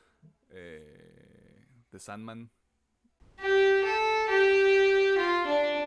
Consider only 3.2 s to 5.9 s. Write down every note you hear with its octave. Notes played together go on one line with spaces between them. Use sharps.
G4
A4
G4
F4
D4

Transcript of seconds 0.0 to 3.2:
Eh, de Sandman.